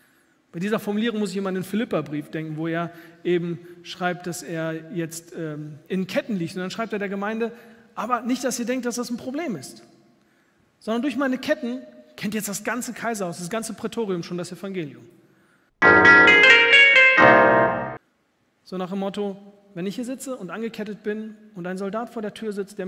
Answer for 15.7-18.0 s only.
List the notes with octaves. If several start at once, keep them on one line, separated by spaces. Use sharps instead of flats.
G#1 F#2 F3 C#4
C#4
G#4
C5
A#4
C#5
C5
C2 A#2 F3 D#4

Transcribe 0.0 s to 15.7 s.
Bei dieser Formulierung muss ich immer an den Philipperbrief denken, wo er eben schreibt, dass er jetzt ähm, in Ketten liegt. Und dann schreibt er der Gemeinde, aber nicht, dass ihr denkt, dass das ein Problem ist, sondern durch meine Ketten kennt jetzt das ganze Kaiserhaus, das ganze Prätorium schon das Evangelium.